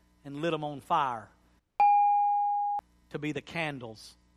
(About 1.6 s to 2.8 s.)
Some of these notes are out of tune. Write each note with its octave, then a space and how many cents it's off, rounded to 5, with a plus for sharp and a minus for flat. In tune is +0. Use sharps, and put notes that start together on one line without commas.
G#5 -25